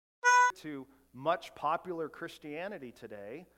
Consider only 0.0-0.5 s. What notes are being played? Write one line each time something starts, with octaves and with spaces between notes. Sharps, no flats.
B4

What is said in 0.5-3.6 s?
to much popular Christianity today,